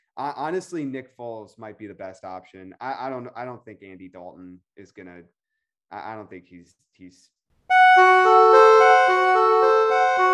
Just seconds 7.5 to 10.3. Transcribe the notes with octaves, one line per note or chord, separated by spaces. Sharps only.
F#5
F#4
A4
C5
F#5
F#4
A4
C5
F#5
F#4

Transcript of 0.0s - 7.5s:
uh, honestly, Nick Foles might be the best option. I, I, don't I don't think Andy Dalton is gonna. I, I don't think he's he's